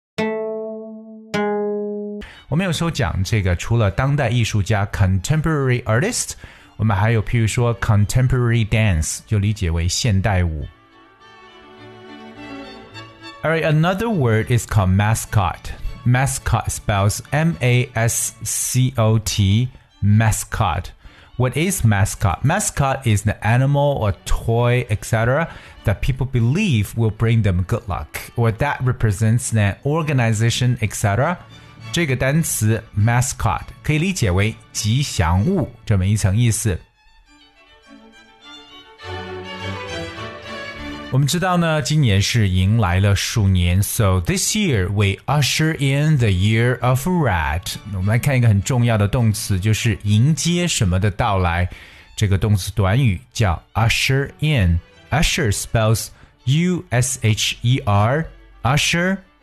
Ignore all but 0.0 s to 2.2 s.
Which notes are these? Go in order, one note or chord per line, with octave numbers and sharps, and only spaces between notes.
A3
G#3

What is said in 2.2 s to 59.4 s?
我们有时候讲这个，除了当代艺术家 contemporary artist，我们还有譬如说 contemporary dance，就理解为现代舞。Alright, another word is called mascot. Mascot spells M A S C O T, mascot. What is mascot? Mascot is the animal or toy, etc., that people believe will bring them good luck, or that represents an organization, etc. 这个单词 mascot 可以理解为吉祥物这么一层意思。我们知道呢，今年是迎来了鼠年，so this year we usher in the year of rat。我们来看一个很重要的动词，就是迎接什么的到来。这个动词短语叫 usher in。usher spells U S H E R。usher